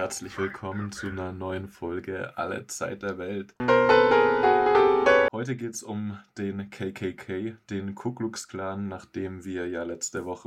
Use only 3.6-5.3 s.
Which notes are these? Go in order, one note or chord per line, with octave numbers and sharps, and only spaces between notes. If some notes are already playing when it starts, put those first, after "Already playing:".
Already playing: B2
A#4 C5
A4 B4
G#4 A#4
F#4 G#4
G#4
G4 A4
B4 C#5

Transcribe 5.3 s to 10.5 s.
Heute geht es um den KKK, den Ku Klux Klan, nachdem wir ja letzte Woche